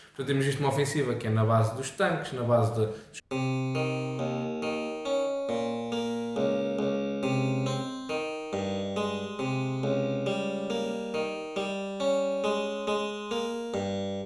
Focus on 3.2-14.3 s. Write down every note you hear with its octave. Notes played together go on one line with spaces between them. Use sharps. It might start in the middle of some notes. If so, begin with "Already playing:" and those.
C3
D#3
D#2
D#3
C#4
A#2
A#3
C#2
C#2
C3
C4
D#3
G2
G#3
C3
C#2
G3
A#3
D#3
G3
C#4
G#3
G#3
A#3
G2